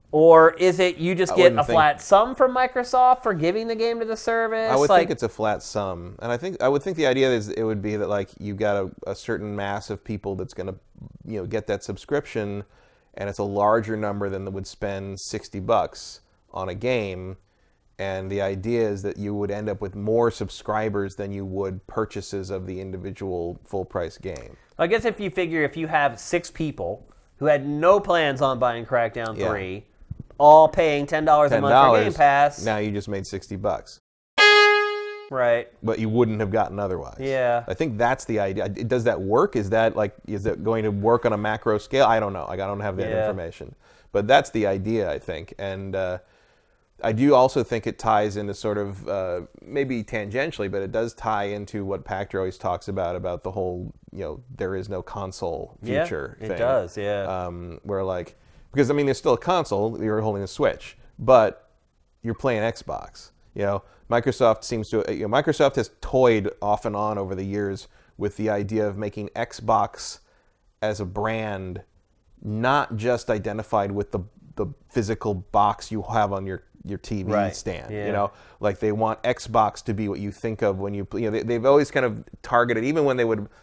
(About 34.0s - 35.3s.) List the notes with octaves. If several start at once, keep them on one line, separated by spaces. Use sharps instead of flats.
G#4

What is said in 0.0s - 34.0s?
or is it you just I get wouldn't a think- flat sum from Microsoft for giving the game to the service? I would like, think it's a flat sum, and I think I would think the idea is it would be that like you've got a, a certain mass of people that's going to, you know, get that subscription, and it's a larger number than that would spend sixty bucks on a game, and the idea is that you would end up with more subscribers than you would purchases of the individual full price game. I guess if you figure if you have six people who had no plans on buying Crackdown Yeah. 3, all paying ten dollars a month for Game. Pass. Now you just made sixty bucks.